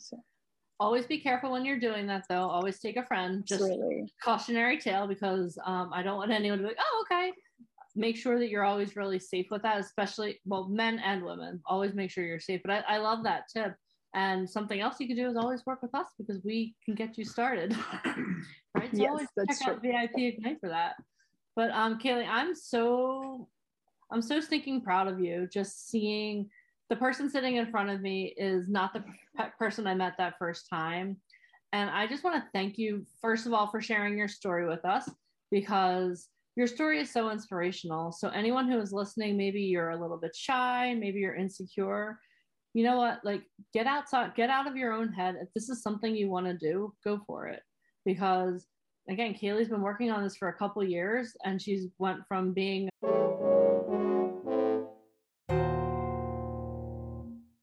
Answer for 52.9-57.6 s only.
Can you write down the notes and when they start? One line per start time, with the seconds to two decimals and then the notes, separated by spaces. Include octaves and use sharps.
53.03 E3 G3 A3 G4 G#4 C#5
53.39 F#2 A#2 D#3 G#3 C#5
53.88 F#2 G#3 F#4
54.45 A2 C4
55.49 D#2 A#2 F#4 C5 G5 A5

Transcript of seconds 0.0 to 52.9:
So always be careful when you're doing that though. Always take a friend. Just Absolutely. cautionary tale because um, I don't want anyone to be like, oh, okay. Make sure that you're always really safe with that, especially well, men and women. Always make sure you're safe. But I, I love that tip. And something else you can do is always work with us because we can get you started. right? So Yes, always that's check out VIP Ignite for that. But um, Kaylee, I'm so I'm so stinking proud of you. Just seeing the person sitting in front of me is not the pe- person I met that first time. And I just want to thank you, first of all, for sharing your story with us because your story is so inspirational. So, anyone who is listening, maybe you're a little bit shy, maybe you're insecure. You know what? Like, get outside, get out of your own head. If this is something you want to do, go for it. Because, again, Kaylee's been working on this for a couple years and she's went from being